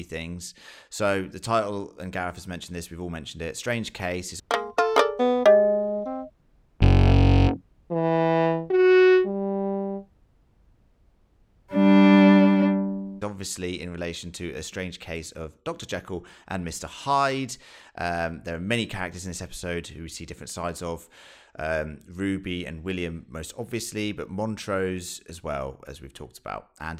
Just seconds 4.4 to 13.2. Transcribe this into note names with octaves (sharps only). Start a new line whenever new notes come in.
G#3 A#3
F4 A4
G#4 A#4 D5
B3
G#3 G4 D#5
C4
F#1
E3
F#4
G3
G3 D4